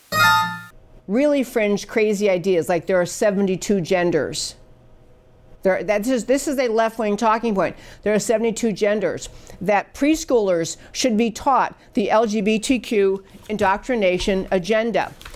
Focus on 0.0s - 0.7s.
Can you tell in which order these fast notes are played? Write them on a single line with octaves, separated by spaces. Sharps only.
D#5 D#6 F5 A5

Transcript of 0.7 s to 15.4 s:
really fringe, crazy ideas, like there are 72 genders. There, that is, this is a left wing talking point. There are 72 genders. That preschoolers should be taught the LGBTQ indoctrination agenda